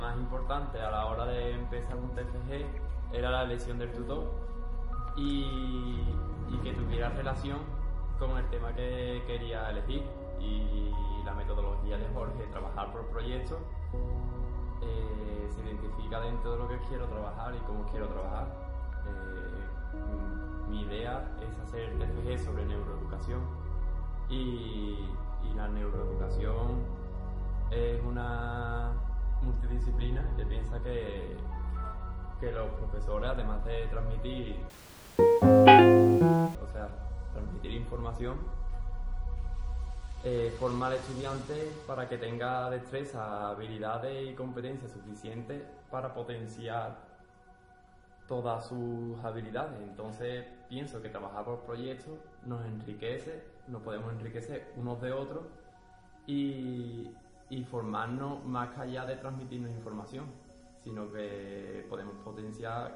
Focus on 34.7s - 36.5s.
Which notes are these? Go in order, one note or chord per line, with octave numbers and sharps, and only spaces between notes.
A#4
G#2 C4
G4 F#5 G#5
F4
E3